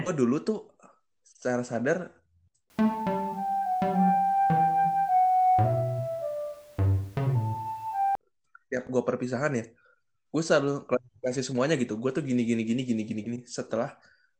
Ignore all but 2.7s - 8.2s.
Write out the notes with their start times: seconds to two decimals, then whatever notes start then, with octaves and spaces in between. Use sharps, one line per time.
2.78 A3 A5
3.07 G3
3.35 G5
3.64 F#5
3.82 G3
3.93 F#3 G5
4.50 E3
5.07 F#5
5.58 A2
5.64 B2 E5
6.21 D5
6.78 G2
7.17 C#3
7.26 B2
7.35 A2 A5
7.92 G5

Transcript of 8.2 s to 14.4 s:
tiap gue perpisahan ya gue selalu klarifikasi semuanya gitu gue tuh gini gini gini gini gini gini setelah